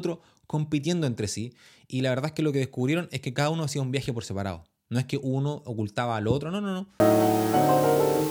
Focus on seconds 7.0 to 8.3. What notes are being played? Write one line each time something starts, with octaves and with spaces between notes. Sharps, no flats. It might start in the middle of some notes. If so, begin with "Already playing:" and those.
Already playing: A2 F#3 A3 D#4 D#5
F#5
D3 F#3 C4 D#4 F#5
C5
A#4
G4
A4
D#3